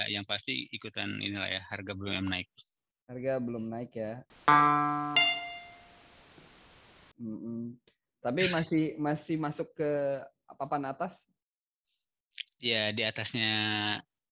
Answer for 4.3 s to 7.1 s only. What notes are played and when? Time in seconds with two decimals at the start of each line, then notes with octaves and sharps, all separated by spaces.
4.48 D3
5.16 F5